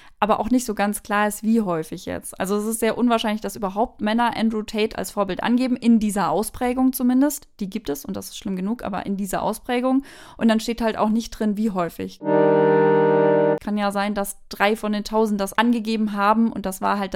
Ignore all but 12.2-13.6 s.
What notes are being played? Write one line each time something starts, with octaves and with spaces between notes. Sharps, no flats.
D#3 G3 D4 D#4